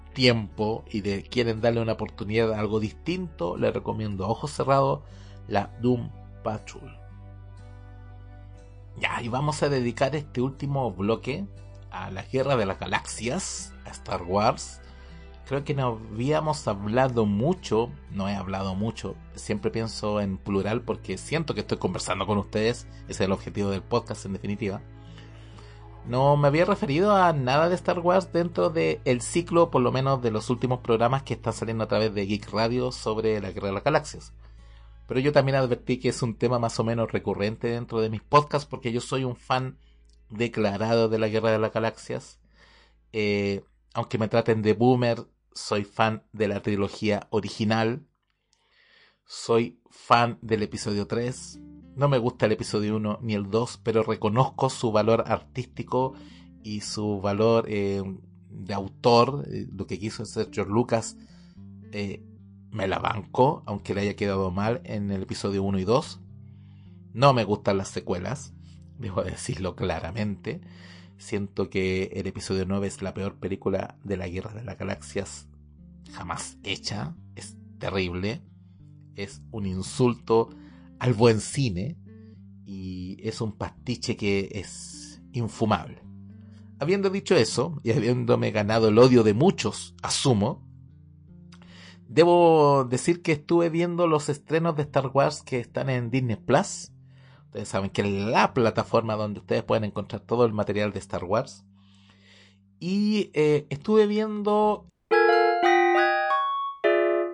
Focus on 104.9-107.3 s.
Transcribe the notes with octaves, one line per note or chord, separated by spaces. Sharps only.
F4 A4 A#4 G#5 F6 G#6
F5 F6
F4 F#5 G5 D#6 A#6 B6
D#5 G5 D#6 F#6 G#6
C#6
F4 G#4 D5 E5